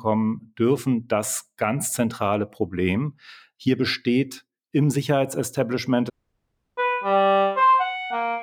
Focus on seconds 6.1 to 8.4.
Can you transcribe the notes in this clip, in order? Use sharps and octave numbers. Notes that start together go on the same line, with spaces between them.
B4
G3
C5
F#5
A#3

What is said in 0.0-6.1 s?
kommen dürfen, das ganz zentrale Problem. Hier besteht im Sicherheitsestablishment